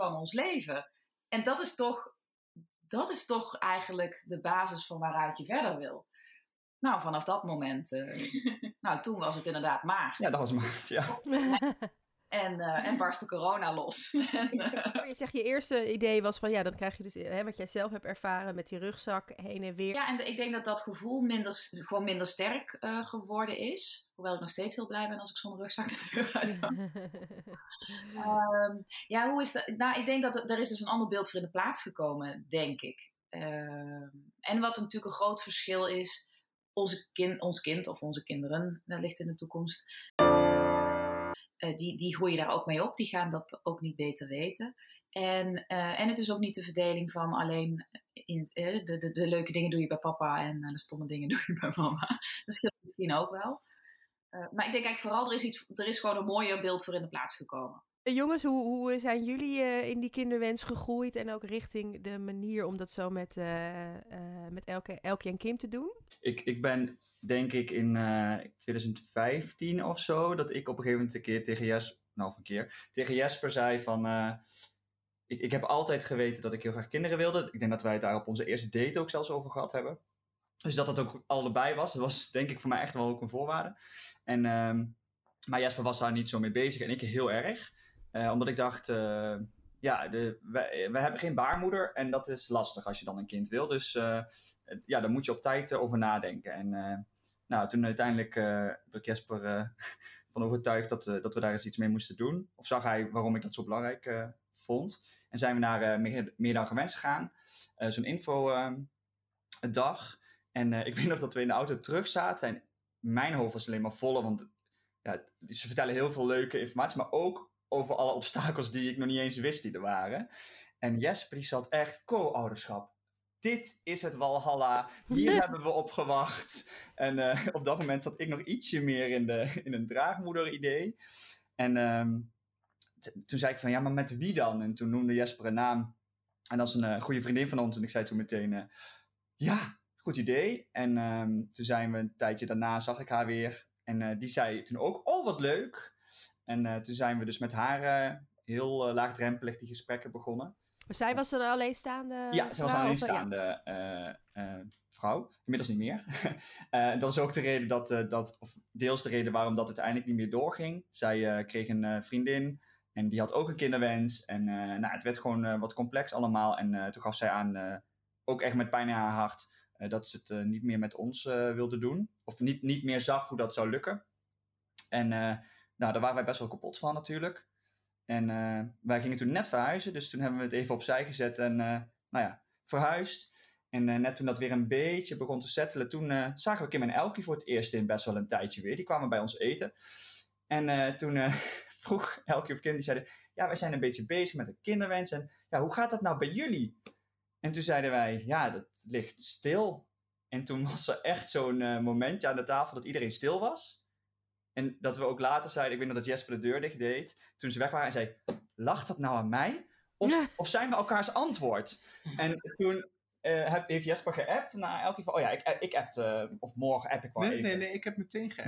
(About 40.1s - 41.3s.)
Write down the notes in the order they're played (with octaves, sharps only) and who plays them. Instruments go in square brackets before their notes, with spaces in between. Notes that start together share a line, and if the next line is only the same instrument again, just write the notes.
[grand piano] F2 D3 F3 D5